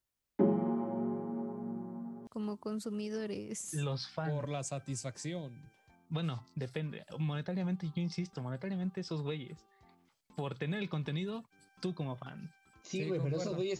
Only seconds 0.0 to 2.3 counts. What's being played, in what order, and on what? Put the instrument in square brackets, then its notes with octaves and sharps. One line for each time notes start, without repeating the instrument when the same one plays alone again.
[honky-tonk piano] A#2 E3 F#3 G#3